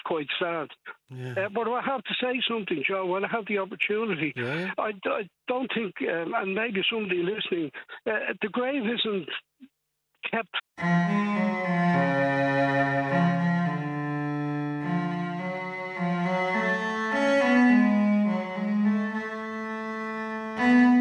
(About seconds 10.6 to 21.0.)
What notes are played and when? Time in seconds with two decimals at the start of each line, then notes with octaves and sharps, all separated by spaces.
10.78 F3
11.07 G#3
11.36 F#3
11.65 F3
11.93 C#3
13.09 F3
13.37 F3
13.66 D3
14.81 F3
15.38 F#3
15.96 F3
16.25 F#3
16.54 A3
17.12 C#4
17.41 B3
17.69 G#3
18.27 F#3
18.56 G#3
18.84 A3
19.13 A3
20.57 B3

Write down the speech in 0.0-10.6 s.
quite sad. Yeah. Uh, but I have to say something, Joe. When I have the opportunity, yeah. I, I, don't think, um, and maybe somebody listening, uh, the grave isn't kept